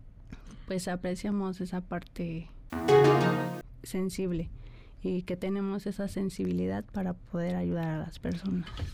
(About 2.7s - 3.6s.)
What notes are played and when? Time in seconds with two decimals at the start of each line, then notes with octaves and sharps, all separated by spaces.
2.72 E2
2.88 C#3 F#4 G#4
3.04 A#3 D#4 F4
3.21 F3 D#4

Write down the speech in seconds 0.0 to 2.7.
pues apreciamos esa parte